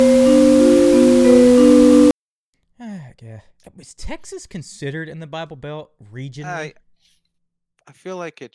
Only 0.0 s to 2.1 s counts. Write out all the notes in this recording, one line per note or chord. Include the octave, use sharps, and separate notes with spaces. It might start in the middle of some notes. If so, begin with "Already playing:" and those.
Already playing: B3 C5
D4
F4
B3
B3 B4
D4
D4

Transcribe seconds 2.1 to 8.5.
Yeah. Was Texas considered in the Bible Belt region? I I feel like it.